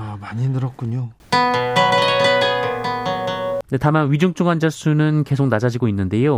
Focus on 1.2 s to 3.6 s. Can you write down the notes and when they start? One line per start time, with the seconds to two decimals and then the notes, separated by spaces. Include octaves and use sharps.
1.32 B3
1.54 B2
1.76 F#3 B4
1.92 B4
1.98 F#3 D#5
2.08 C#5
2.20 B3 B4
2.41 B3 G#4
2.63 A#2
2.84 B3
3.06 F#3
3.27 F#3